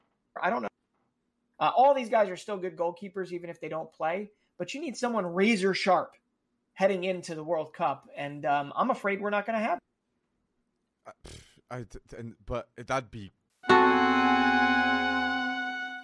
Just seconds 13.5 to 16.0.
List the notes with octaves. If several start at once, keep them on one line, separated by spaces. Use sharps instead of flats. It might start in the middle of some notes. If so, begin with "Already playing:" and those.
E2 C4 F#4 A4 F#5 G#5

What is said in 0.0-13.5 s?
I don't know. Uh, all these guys are still good goalkeepers, even if they don't play. But you need someone razor sharp heading into the World Cup, and um, I'm afraid we're not going to have. Uh, I, and, but that'd be